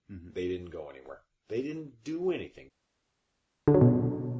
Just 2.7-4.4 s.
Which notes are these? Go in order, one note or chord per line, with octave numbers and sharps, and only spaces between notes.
D3
F#3
B2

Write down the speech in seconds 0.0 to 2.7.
Mhm. They didn't go anywhere. They didn't do anything.